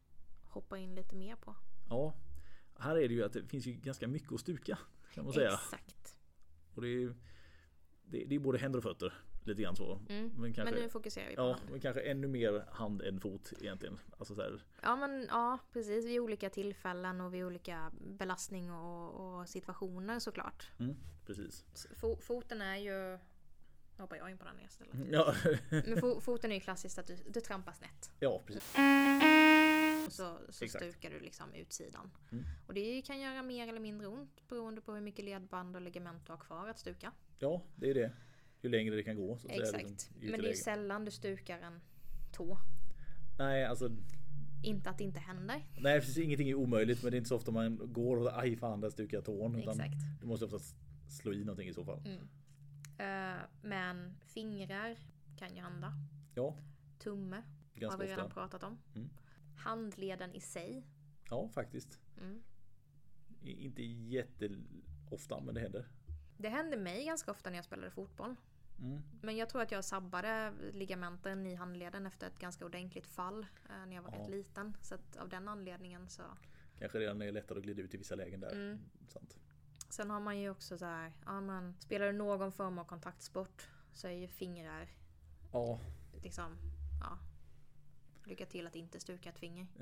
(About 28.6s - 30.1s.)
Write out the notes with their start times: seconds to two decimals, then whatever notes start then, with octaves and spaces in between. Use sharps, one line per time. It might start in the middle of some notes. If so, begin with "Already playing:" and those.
28.75 C#4
29.20 D#4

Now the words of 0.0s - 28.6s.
hoppa in lite mer på. Ja, här är det ju att det finns ju ganska mycket att stuka kan man säga. Exakt. Och det är, det, det är både händer och fötter. Lite grann så. Mm. Men, kanske, men nu fokuserar vi på Ja, men kanske ännu mer hand än fot egentligen. Alltså så här. Ja men ja precis vid olika tillfällen och vid olika belastning och, och situationer såklart. Mm, precis. Foten är ju nu hoppar jag in på den istället. Mm, ja. Men foten är ju klassiskt att du, du trampar snett. Ja, precis.